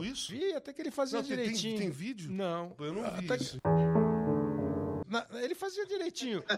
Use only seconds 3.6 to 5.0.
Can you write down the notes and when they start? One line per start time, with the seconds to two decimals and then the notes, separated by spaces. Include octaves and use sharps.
3.65 E2
3.95 A3
4.27 D3
4.58 F#1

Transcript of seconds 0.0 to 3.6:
isso? Vi, até que ele fazia não, direitinho. Tem, tem, vídeo? Não. Eu não vi até isso.